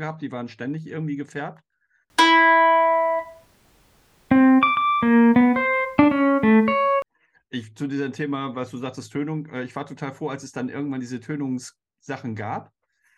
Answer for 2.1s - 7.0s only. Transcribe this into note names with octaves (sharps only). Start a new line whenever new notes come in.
E4
C4
D6
D6
A#3
B3
C5
D4
C#4
A3
C#5